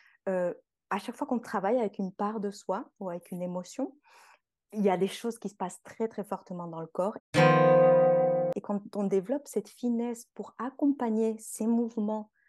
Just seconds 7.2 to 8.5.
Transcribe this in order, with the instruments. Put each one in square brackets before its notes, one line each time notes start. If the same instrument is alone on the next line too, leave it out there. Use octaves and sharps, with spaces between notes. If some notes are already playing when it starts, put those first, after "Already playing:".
[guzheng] D#3 F3 B3